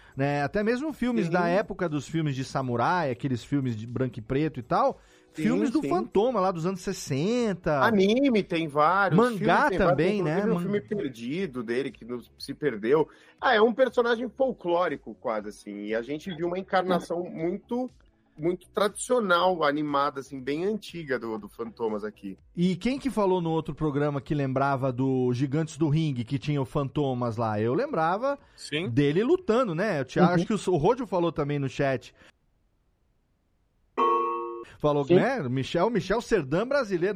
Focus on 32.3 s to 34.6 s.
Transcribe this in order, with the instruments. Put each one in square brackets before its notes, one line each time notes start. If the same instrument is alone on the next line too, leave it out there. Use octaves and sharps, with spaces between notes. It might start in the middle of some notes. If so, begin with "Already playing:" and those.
[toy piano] F4 A4 A#4 A#5 C#6 D#6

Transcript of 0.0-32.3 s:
né? Até mesmo filmes Sim. da época dos filmes de samurai, aqueles filmes de branco e preto e tal. Sim, filmes do sim. Fantoma lá dos anos 60. Anime tem vários. Mangá tem também, vários, né? um filme perdido dele que se perdeu. Ah, é um personagem folclórico quase assim. E a gente viu uma encarnação muito muito tradicional, animada assim, bem antiga do, do Fantomas aqui. E quem que falou no outro programa que lembrava do Gigantes do Ringue, que tinha o Fantomas lá? Eu lembrava Sim. dele lutando, né? Thiago, Uhum. acho que o, o Rodio falou também no chat.